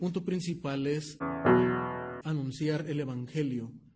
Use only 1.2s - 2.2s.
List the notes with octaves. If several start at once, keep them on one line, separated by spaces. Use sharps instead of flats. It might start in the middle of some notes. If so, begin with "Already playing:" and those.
Already playing: E2 C#3
E2 B2 F#3